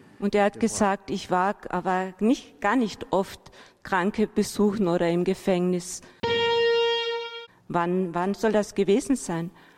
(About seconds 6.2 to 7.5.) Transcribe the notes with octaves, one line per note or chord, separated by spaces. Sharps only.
A#4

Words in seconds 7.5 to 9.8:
Wann, wann soll das gewesen sein?